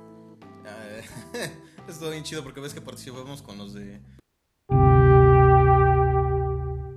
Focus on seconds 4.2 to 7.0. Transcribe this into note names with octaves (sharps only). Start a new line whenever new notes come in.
D1 G1 C3 G4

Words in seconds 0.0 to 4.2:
Ah, Estuvo bien chido porque ves que participamos con los de,